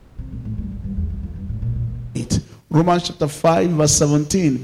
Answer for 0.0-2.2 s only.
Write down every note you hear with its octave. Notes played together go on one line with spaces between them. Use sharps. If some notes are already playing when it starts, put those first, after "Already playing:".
C3
A#2
A2
G2
F2
G2
E2
F2
F2
G2
A2
A#2
A#2